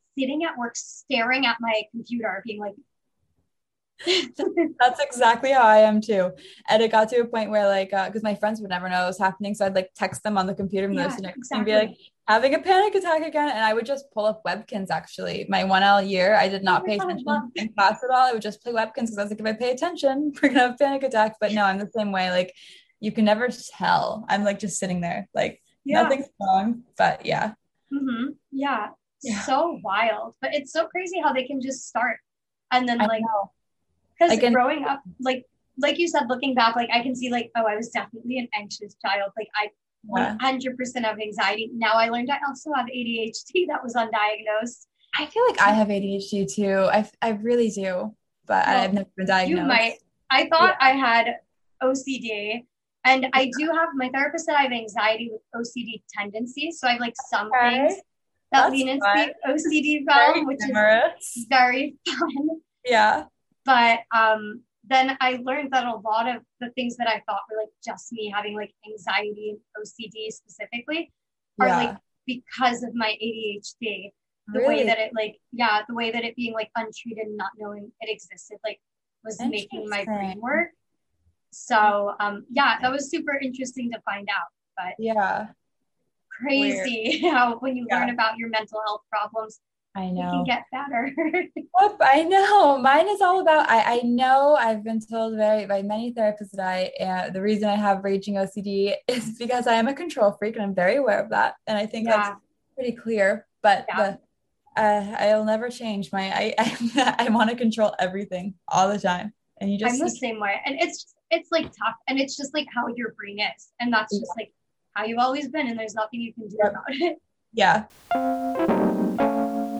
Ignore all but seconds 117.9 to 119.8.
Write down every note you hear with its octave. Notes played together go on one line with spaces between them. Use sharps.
C4 F5
E4 F#4 C5
F#3 G3 A3 A#3 C4 D#4
A3 C#4 F5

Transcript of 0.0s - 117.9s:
sitting at work, staring at my computer, being like, That's exactly how I am too. And it got to a point where like because my friends would never know it was happening. So I'd like text them on the computer and Yeah, next exactly. and be like, having a panic attack again. And I would just pull up Webkinz actually. My 1L year, I did not Oh pay attention in class at all. I would just play Webkinz because I was like, if I pay attention, we're gonna have a panic attack. But no, I'm the same way. Like you can never tell. I'm like just sitting there, like yeah, nothing's wrong. But yeah. hmm yeah, Yeah. so wild. But it's so crazy how they can just start, and then I like, because Like growing up, like, like you said, looking back, like I can see, like, oh, I was definitely an anxious child. Like I. Yeah. 100% have anxiety. Now I learned I also have ADHD that was undiagnosed. I feel like I have ADHD too. I, I really do, but Well, I've never been diagnosed. You might. I thought I had OCD, and I do have my therapist said I have anxiety with OCD tendencies. So I have like some Okay. things that lean into fun. the OCD realm, which humorous. is very fun. Yeah. But um, then I learned that a lot of the things that I thought were like just me having like anxiety and OCD specifically are Yeah. like because of my ADHD. The Really? way that it like yeah, the way that it being like untreated and not knowing it existed like was making my brain work. So um yeah, that was super interesting to find out. but Yeah. Crazy how when you Yeah. learn about your mental health problems, I you know. can get better. Yep, I know. Mine is all about. I, I know I've been told very by many therapists that I uh, the reason I have raging OCD is because I am a control freak and I'm very aware of that. And I think Yeah. that's pretty clear. But Yeah. the uh, I'll never change my. I I, I want to control everything all the time, and you just. I'm the same way. And it's just, it's like tough and it's just like how your brain is. And that's just like how you've always been. And there's nothing you can do Yep. about it. yeah.